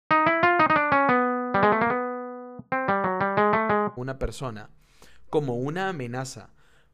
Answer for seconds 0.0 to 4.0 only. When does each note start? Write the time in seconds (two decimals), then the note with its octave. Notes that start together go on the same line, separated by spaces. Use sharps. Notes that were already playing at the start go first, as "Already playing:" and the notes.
0.11 D#4
0.26 E4
0.43 F4
0.59 D#4
0.70 D#4
0.76 D4
0.92 C#4
1.09 B3
1.54 G3
1.63 G#3
1.72 A3
1.81 A#3
1.90 B3
2.72 C4
2.88 G3
3.04 F#3
3.21 G3
3.37 G#3
3.53 A3
3.69 G#3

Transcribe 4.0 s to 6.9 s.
una persona, como una amenaza,